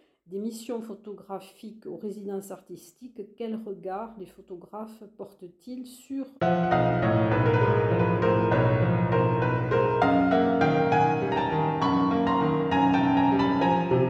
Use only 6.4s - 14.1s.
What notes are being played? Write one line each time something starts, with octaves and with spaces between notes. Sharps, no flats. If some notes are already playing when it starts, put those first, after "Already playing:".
F3 E5 F#5
F#5
B1 D#5 F5
A2 C#5 D#5
B1 B4
A#4
B4
G#3
A#4
F3
B4
A2 A#4 C5
B1 B4 C#5
F3
B1 A#4 C5
B1 B4
G#3 A#4 C5
F#2 D#5 F5
A#3 E5 F#5
D#3 F5 G5
D#3 F#5 G#5
G3
A#5
G5 A5
D#3
F#2 B5 C#6
A#3
A#5 C6
D#3
F#2 G#5 A#5
G5 A5
F#2
G#5 A#5
G3
A5 B5
F3 G#5 A#5
C3